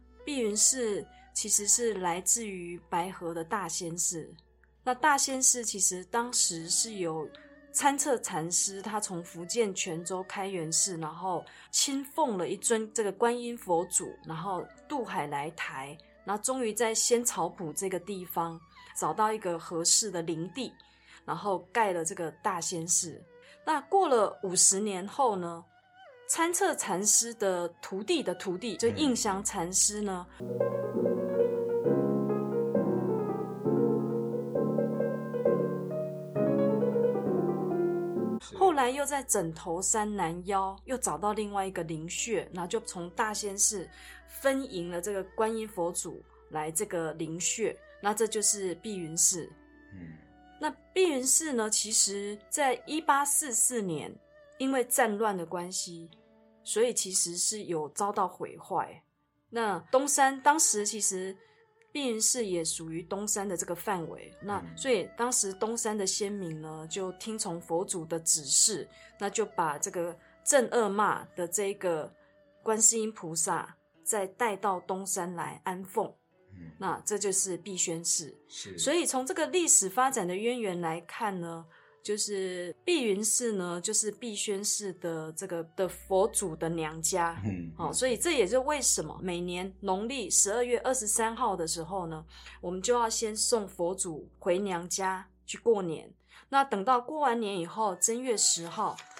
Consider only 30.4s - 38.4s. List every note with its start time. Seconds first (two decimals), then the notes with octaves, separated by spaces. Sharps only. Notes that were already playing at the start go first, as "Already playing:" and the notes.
Already playing: B2 G3 A#3
30.49 B4
30.60 C5
30.71 C#5
30.83 G#4
30.94 A#2 F#3 B3 A4
31.05 C5
31.17 C#5
31.28 C#5
31.33 A#4
31.39 B4
31.54 A#4
31.69 A#4
31.84 C#3 F3 G#3 C4 B4
32.29 G#4
32.51 A#4
32.74 C3 E3 G3 B3 C5
32.86 F#4
32.97 F#4
33.08 A4
33.18 G#4
33.29 G4
33.39 G#4
33.65 C#3 F3 A3 C4 A4
33.76 A#4
33.87 A4
33.99 G#4
34.10 A#4
34.33 B4
34.55 D3 F#3 A3 C4 C5
34.78 C5
34.94 C#5
35.00 C5
35.34 B4
35.45 D3 F#3 A#3 C5
35.91 D#5
36.35 C#3 E3 G#3 C4 D#5
36.46 C#5
36.58 C#5
36.69 A4
36.81 B4
36.92 A#4
37.03 B4
37.14 G4
37.25 D#3 G3 C4 F#4
37.37 F4
37.48 G4
37.60 F#4
37.71 F4
38.16 A#2 F#3 A3 C4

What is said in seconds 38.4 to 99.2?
后来又在枕头山南腰又找到另外一个灵穴，然后就从大仙寺分营了这个观音佛祖来这个灵穴，那这就是碧云寺。嗯，那碧云寺呢，其实在一八四四年因为战乱的关系，所以其实是有遭到毁坏。那东山当时其实。碧云寺也属于东山的这个范围，那所以当时东山的先民呢，就听从佛祖的指示，那就把这个正恶骂的这个观世音菩萨再带到东山来安奉，那这就是碧轩寺。是，所以从这个历史发展的渊源来看呢。就是碧云寺呢，就是碧轩寺的这个的佛祖的娘家，嗯，好，所以这也是为什么每年农历十二月二十三号的时候呢，我们就要先送佛祖回娘家去过年。那等到过完年以后，正月十号